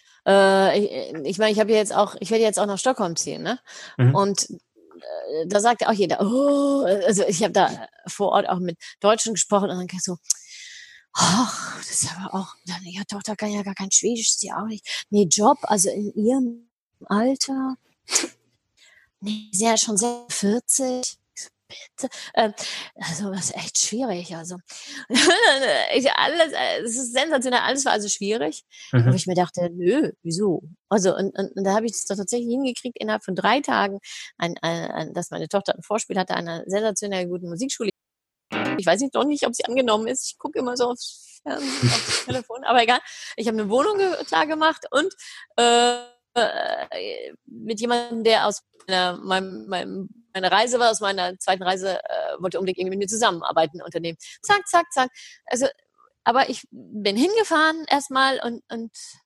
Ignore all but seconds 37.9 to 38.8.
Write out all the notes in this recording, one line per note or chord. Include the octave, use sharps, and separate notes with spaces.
A2 G3 G#3 B3 D#4 B4
C3 G3 C#4 D#5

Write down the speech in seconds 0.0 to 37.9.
Äh, ich ich meine, ich habe jetzt auch, ich werde jetzt auch nach Stockholm ziehen, ne? Mhm. Und äh, da sagt auch jeder, oh, also ich habe da vor Ort auch mit Deutschen gesprochen und dann so, ach, das ist aber auch, ihre Tochter kann ja gar kein Schwedisch, sie auch nicht. Nee, Job, also in ihrem Alter, nee, sie ist ja schon 40. Bitte. Ähm, also das ist echt schwierig. Also alles, es ist sensationell. Alles war also schwierig. Mhm. Und ich mir dachte, nö, wieso? Also und, und, und da habe ich es tatsächlich hingekriegt innerhalb von drei Tagen, ein, ein, ein, dass meine Tochter ein Vorspiel hatte an einer sensationell guten Musikschule.